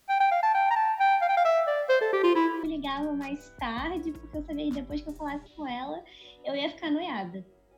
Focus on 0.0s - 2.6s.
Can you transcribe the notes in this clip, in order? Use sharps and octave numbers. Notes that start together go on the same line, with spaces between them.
G5
G5
F5
A5
G5
A#5
A5
G5
F5
G5
F5
E5
D5
C5
A4
G4
F4
E4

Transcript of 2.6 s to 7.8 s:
ligava mais tarde, porque eu sabia que depois que eu falasse com ela, eu ia ficar noiada.